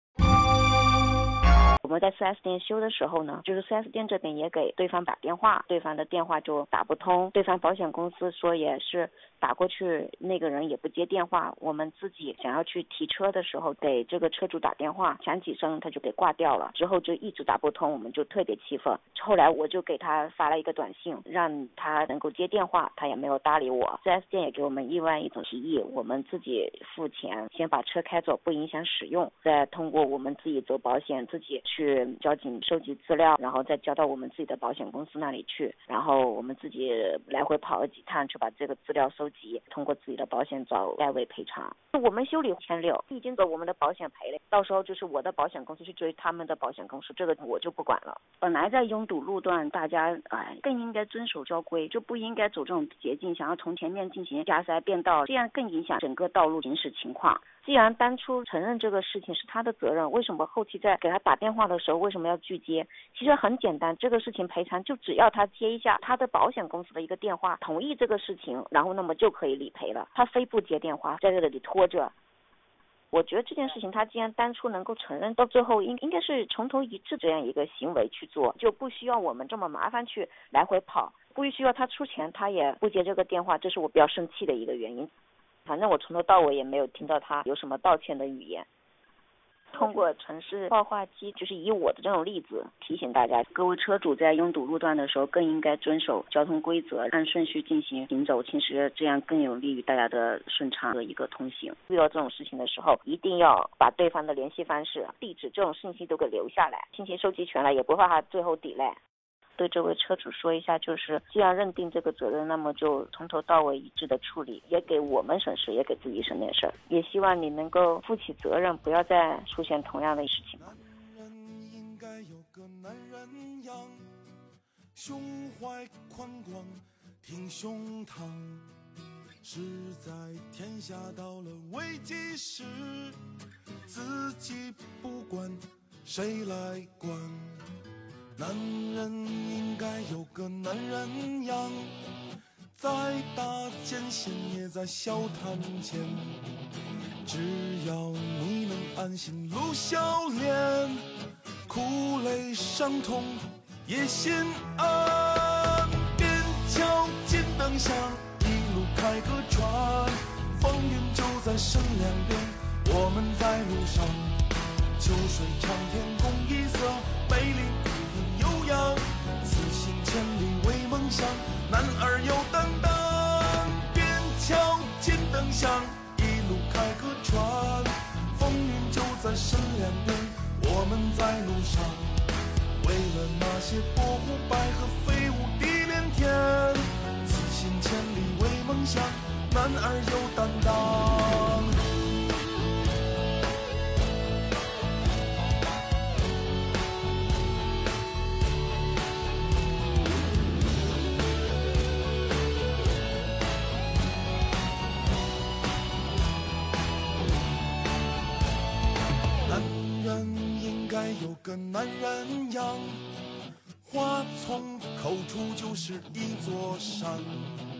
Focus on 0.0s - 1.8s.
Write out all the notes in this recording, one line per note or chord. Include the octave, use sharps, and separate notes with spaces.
G#1 G#2 C4 D6
A#1 F5 G#5 C#6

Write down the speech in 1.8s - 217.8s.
我们在 4S 店修的时候呢，就是 4S 店这边也给对方打电话。话，对方的电话就打不通，对方保险公司说也是打过去，那个人也不接电话。我们自己想要去提车的时候，给这个车主打电话，响几声他就给挂掉了，之后就一直打不通，我们就特别气愤。后来我就给他发了一个短信，让他能够接电话，他也没有搭理我。4S 店也给我们另外一种提议，我们自己付钱，先把车开走，不影响使用，再通过我们自己走保险，自己去交警收集资料，然后再交到我们自己的保险公司那那里去，然后我们自己 来回跑了几趟去把这个资料收集，通过自己的保险找代位赔偿。我们修理千六，已经走我们的保险赔了，到时候就是我的保险公司去追他们的保险公司，这个我就不管了。本来在拥堵路段，大家哎更应该遵守交规，就不应该走这种捷径，想要从前面进行加塞变道，这样更影响整个道路行驶情况。既然当初承认这个事情是他的责任，为什么后期在给他打电话的时候为什么要拒接？其实很简单，这个事情赔偿就只要他接一下他的保险公司的一个电话，同意这个事情，然后那么就可以理赔了。他非不接电话，在这里拖着。我觉得这件事情，他既然当初能够承认，到最后应应该是从头一致这样一个行为去做，就不需要我们这么麻烦去来回跑，不需要他出钱，他也不接这个电话，这是我比较生气的一个原因。反正我从头到尾也没有听到他有什么道歉的语言。通过城市报话机，就是以我的这种例子提醒大家，各位车主在拥堵路段的时候，更应该遵守交通规则，按顺序进行行走。其实这样更有利于大家的顺畅的一个通行。遇到这种事情的时候，一定要把对方的联系方式、地址这种信息都给留下来，信息收集全了，也不怕他最后抵赖。对这位车主说一下，就是既然认定这个责任，那么就从头到尾一致的处理，也给我们省事，也给自己省点事儿。也希望你能够负起责任，不要再出现同样的事情。男人应该有个男人样，胸怀宽广，挺胸膛。是在天下到了危机时，自己不管，谁来管？男人应该有个男人样，在大艰险也在笑谈间。只要你能安心露笑脸，苦累伤痛也心安。边桥金灯下，一路开个船，风云就在身两边，我们在路上。秋水长天共一色，美丽。们在路上。为了那些波湖百合飞舞地连天，自行千里为梦想，男儿有担当。有个男人样，话从口出就是一座山，